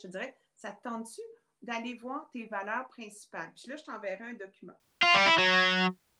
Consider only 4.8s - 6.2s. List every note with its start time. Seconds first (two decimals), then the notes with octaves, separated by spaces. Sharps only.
5.03 F4
5.15 G3
5.27 E4
5.38 F#3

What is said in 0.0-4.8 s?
Je te dirais, ça te tente-tu d'aller voir tes valeurs principales? Puis là, je t'enverrai un document.